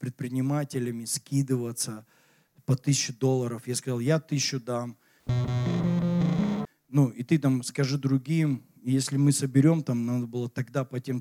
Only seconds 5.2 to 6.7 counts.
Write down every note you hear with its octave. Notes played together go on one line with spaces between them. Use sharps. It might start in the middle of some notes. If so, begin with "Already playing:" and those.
B2
B2
F3
F3
F3
D3
G#3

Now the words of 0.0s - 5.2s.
предпринимателями, скидываться по тысяче долларов. Я сказал, я тысячу дам.